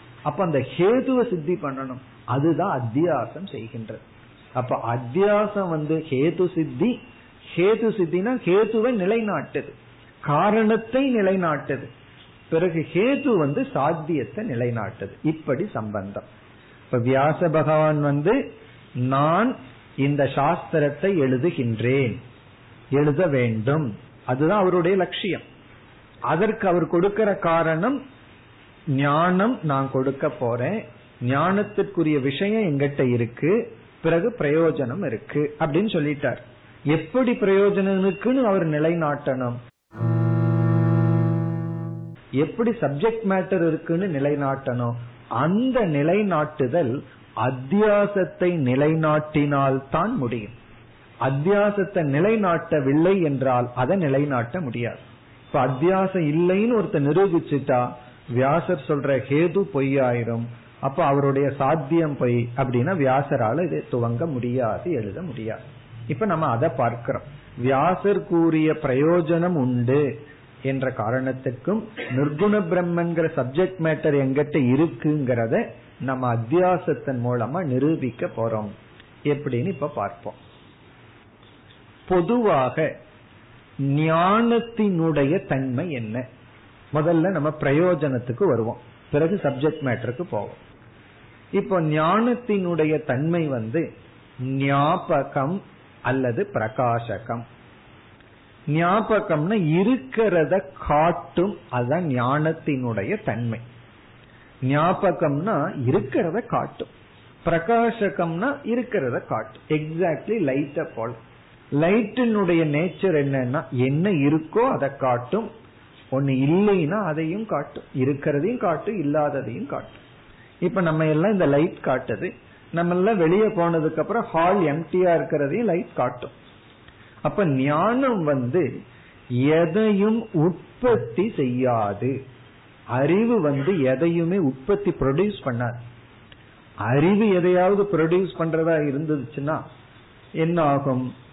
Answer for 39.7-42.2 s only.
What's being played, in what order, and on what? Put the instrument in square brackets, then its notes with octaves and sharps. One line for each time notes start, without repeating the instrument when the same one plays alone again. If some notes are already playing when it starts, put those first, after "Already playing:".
[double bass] A#2 E3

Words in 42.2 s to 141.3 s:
எப்படி சப்ஜெக்ட் மேட்டர் இருக்குன்னு நிலைநாட்டணும். அந்த நிலைநாட்டுதல் அத்தியாசத்தை நிலைநாட்டினால் தான் முடியும். அத்தியாசத்தை நிலைநாட்டவில்லை என்றால் அதை நிலைநாட்ட முடியாது. இப்ப அத்தியாசம் இல்லைன்னு ஒருத்தர் நிரூபிச்சுட்டா வியாசர் சொல்ற ஹேது பொய்யாயிரும். அப்ப அவருடைய சாத்தியம் பொய் அப்படின்னா வியாசரால இதை துவங்க முடியாது எழுத முடியாது. இப்ப நம்ம அதை பார்க்கிறோம். வியாசர் கூறிய பிரயோஜனம் உண்டு. என்ற காரணத்துக்கும் நிர்குண பிரம்மங்கிற சப்ஜெக்ட் மேட்டர் எங்கிட்ட இருக்குங்கிறத நம்ம அத்தியாசத்தின் மூலமா நிரூபிக்க போறோம். எப்படின்னு இப்ப பார்ப்போம். பொதுவாக ஞானத்தினுடைய தன்மை என்ன? முதல்ல நம்ம பிரயோஜனத்துக்கு வருவோம். பிறகு சப்ஜெக்ட் மேட்டருக்கு போவோம். இப்போ ஞானத்தினுடைய தன்மை வந்து ஞாபகம் அல்லது பிரகாசகம். ஞாபகம்னா இருக்கிறத காட்டும் அதுதான் ஞானத்தினுடைய தன்மை. ஞாபகம்னா இருக்கிறத காட்டும். பிரகாசகம்னா இருக்கிறத காட்டும். எக்ஸாக்ட்லி லைட்ட போல. லைட்டினுடைய நேச்சர் என்னன்னா என்ன இருக்கோ அதை காட்டும். ஒன்னு இல்லைன்னா அதையும் காட்டும். இருக்கிறதையும் காட்டும் இல்லாததையும் காட்டும். இப்ப நம்ம எல்லாம் இந்த லைட் காட்டுது. நம்ம எல்லாம் வெளியே போனதுக்கு அப்புறம் ஹால் எம்டியா இருக்கிறதையும் லைட் காட்டும். அப்ப ஞானம் வந்து எதையும் உற்பத்தி செய்யாது. அறிவு வந்து எதையுமே உற்பத்தி ப்ரொடியூஸ் பண்ணாது. அறிவு எதையாவது ப்ரொடியூஸ் பண்றதா இருந்துச்சுன்னா என்ன ஆகும்?